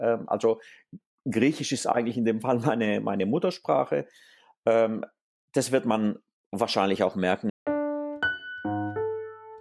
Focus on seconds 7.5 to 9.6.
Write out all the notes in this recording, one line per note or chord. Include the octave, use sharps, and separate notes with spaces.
D4
F#6
G#2
A4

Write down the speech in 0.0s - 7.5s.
ähm, also Griechisch ist eigentlich in dem Fall meine, meine Muttersprache. Ähm, das wird man wahrscheinlich auch merken